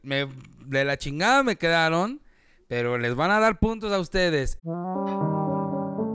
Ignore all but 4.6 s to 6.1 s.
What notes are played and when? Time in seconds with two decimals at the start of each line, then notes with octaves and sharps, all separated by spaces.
4.64 E3
4.74 F3
4.84 F#3
4.95 G3 C#4
5.21 D#3
5.47 C#4
5.72 C#4
5.98 A3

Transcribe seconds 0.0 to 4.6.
me, de la chingada me quedaron. Pero les van a dar puntos a ustedes.